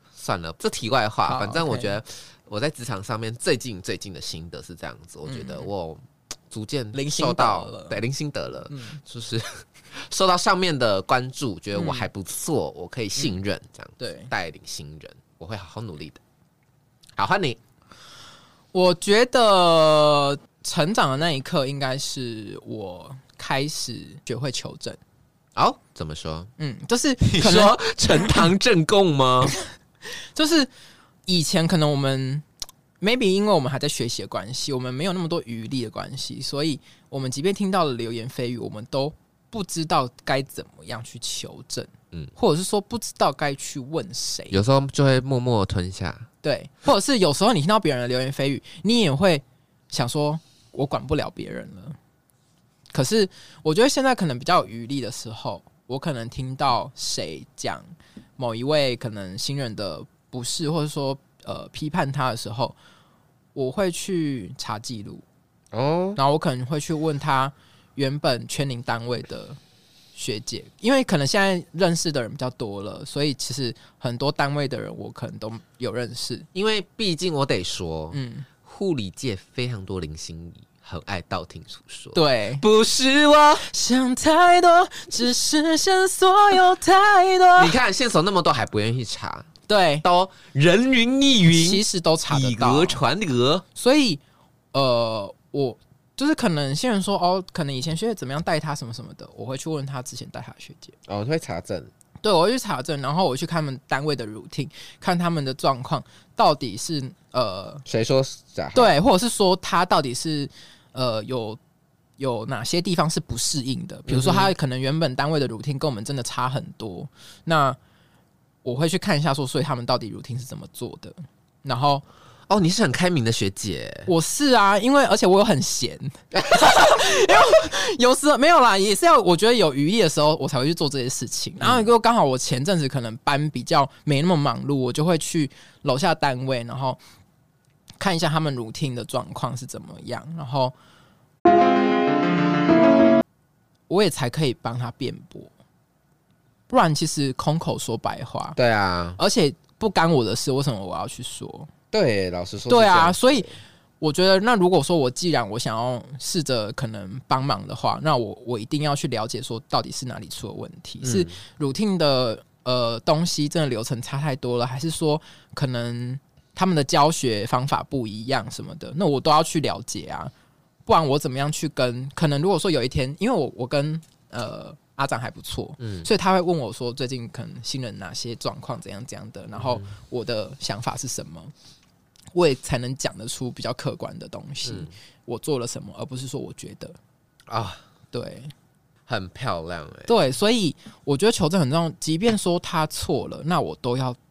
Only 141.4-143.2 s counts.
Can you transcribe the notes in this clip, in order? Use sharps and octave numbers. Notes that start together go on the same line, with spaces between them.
G#3 F4
C4
G#3
G#3
D3
F3
D3
D3
A#3 E4
C#4
A#3 E4